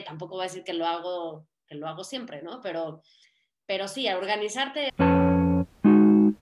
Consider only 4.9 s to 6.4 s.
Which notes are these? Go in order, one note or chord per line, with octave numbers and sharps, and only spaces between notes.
F2 C#4 B4 C#5 A5
G#3 D#4 F#4